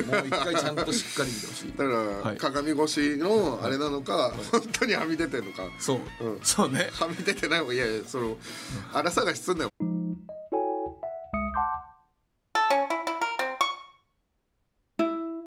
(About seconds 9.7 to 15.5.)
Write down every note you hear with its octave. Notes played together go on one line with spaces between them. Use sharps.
F3 G#3 D#4
D#5
E4 F#4 A4 C#5 G5 G#5
E5 F#5
G1 C2 G#3 E5 D#6 C#7
F#5 A5 C6 D6 G6
A4
C#4
E4
E4
A#4
C4
C#6
E4